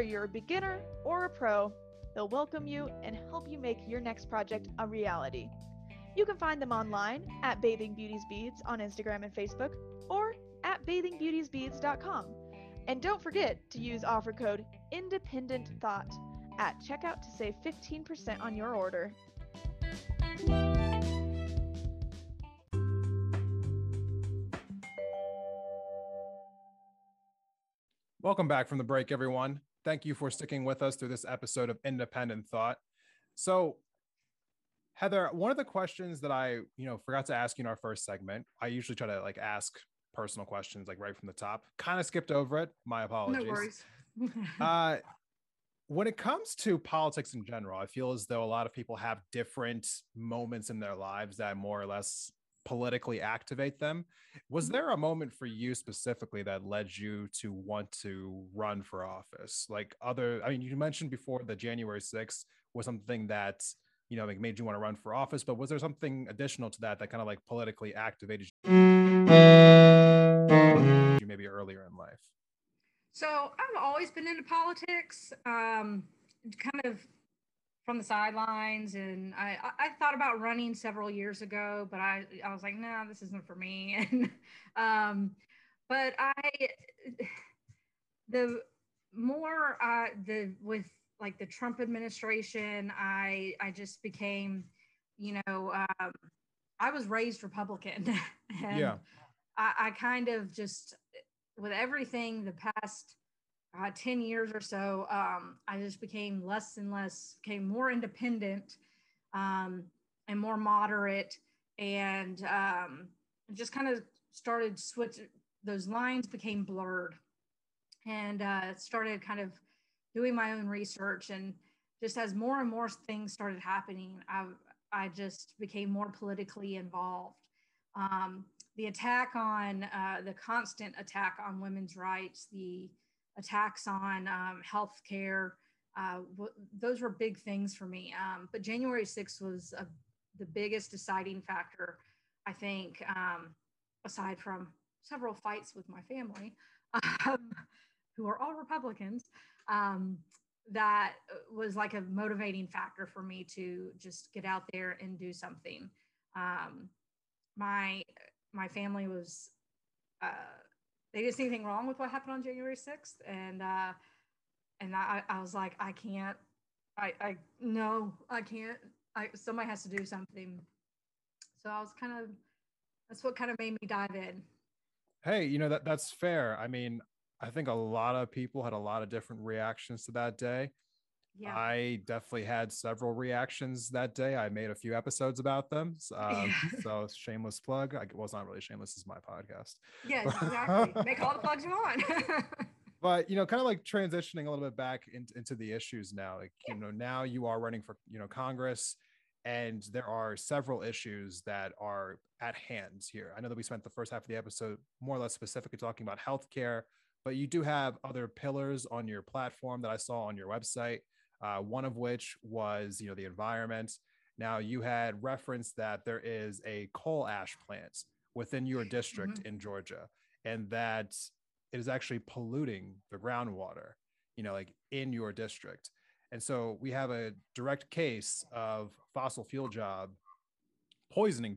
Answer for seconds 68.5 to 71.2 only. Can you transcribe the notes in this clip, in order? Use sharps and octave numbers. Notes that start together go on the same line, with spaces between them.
F#3
E3
D#3
C#3